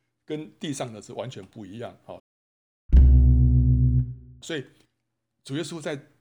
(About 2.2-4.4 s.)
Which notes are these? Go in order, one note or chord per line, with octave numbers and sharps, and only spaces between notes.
C2 B2